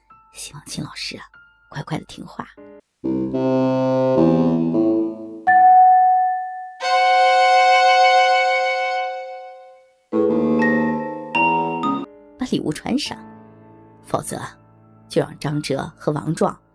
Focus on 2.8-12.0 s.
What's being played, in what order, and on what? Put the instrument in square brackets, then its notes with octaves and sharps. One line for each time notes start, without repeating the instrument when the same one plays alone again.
[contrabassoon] C2
C3
E2
A2
[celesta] F#5 A6
[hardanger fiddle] C5 F#5
[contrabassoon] A2 [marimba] G#4 A4 B4
[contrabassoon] D#2
[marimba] C5 [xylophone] A5 A#6
[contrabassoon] E2 [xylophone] A#5
[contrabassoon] C#2 [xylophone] D#6